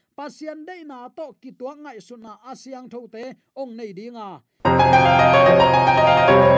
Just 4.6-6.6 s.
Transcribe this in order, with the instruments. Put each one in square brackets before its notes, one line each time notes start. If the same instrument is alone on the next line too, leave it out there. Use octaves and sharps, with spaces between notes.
[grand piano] F2 C3 F3 C4 A#5
G#5
G5
F5
D#5
C#5
C3 F3 C4 D#5
A#5
G#5
G5
D#5
F5
D#5
F2 C3 G3 C4 C#5